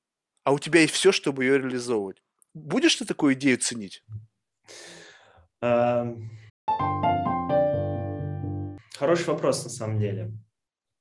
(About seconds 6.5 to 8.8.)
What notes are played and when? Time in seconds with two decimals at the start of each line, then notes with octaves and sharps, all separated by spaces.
6.68 A5
6.79 G1 G5 C6
7.03 F2 F5 A5
7.25 F2 G5 C6
7.49 D3 D5 G5
7.73 G1
7.96 D3
8.19 G1
8.42 G1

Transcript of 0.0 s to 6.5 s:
а у тебя есть все, чтобы ее реализовывать. Будешь ты такую идею ценить? Эм,